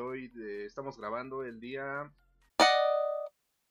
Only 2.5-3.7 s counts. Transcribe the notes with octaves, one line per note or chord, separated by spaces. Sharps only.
D5 D#5 F#5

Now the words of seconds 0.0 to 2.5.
hoy, de- estamos grabando el día